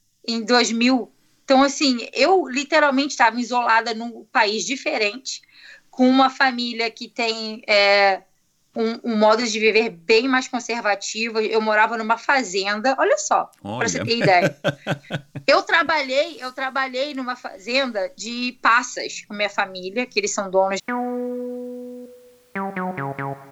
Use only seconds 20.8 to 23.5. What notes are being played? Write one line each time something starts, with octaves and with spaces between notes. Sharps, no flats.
B3
G3
F#3
C#3
C#3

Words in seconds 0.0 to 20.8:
Em 2000. Então, assim, eu literalmente estava isolada num país diferente, com uma família que tem é, um, um, modo de viver bem mais conservativo. Eu morava numa fazenda, olha só, para você ter ideia. eu trabalhei, eu trabalhei numa fazenda de passas com minha família, que eles são donos